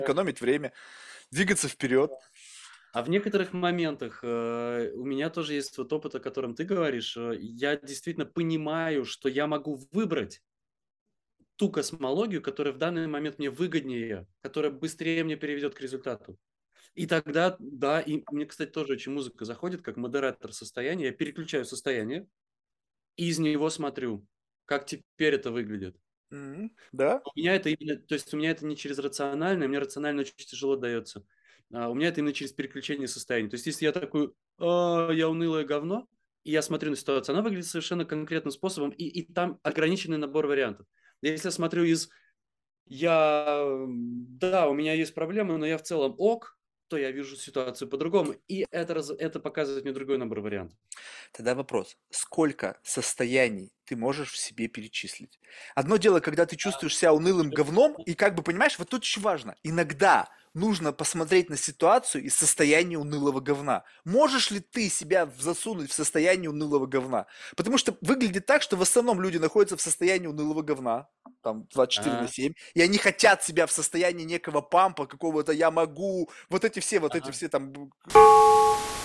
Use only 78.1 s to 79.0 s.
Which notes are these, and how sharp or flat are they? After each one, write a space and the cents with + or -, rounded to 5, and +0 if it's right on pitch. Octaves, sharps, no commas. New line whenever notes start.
A4 -20 G#5 +5 C#6 -5